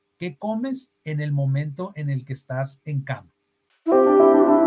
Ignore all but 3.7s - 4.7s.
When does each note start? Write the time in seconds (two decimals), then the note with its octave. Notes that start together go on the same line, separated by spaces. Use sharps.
3.86 E4
3.91 C4 G4
4.06 D4
4.20 E4
4.34 D4
4.48 D4 E4